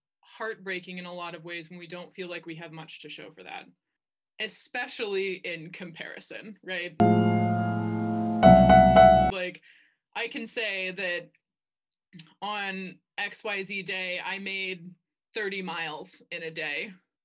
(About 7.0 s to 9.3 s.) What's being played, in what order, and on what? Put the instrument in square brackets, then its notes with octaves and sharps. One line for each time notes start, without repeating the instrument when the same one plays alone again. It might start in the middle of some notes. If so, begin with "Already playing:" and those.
Already playing: [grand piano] A2 F3 G#3 F5
C2 B2 F#3 E5 F#5
E5 F#5
E5 F#5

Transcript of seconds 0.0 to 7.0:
heartbreaking in a lot of ways when we don't feel like we have much to show for that, especially in comparison, right?